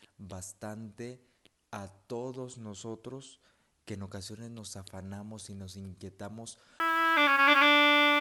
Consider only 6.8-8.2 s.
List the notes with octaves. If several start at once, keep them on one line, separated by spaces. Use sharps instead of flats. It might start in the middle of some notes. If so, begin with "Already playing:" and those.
Already playing: E4
D4
C#4
C#4
D4
C#4
D4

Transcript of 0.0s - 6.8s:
bastante a todos nosotros que en ocasiones nos afanamos y nos inquietamos